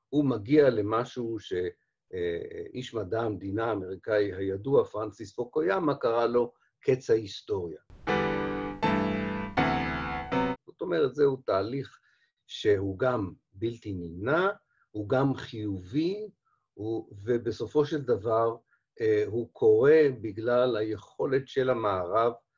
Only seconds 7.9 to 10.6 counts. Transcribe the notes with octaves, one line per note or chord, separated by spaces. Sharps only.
E2 D3 G3 B3 D4
G2 E3 A3 A5
D2 C3 E3 B3 F#5
C3 F#3 B3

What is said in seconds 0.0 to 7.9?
הוא מגיע למשהו שאיש מדע המדינה האמריקאי הידוע, פרנסיס פוקויאמה, קרא לו קץ ההיסטוריה.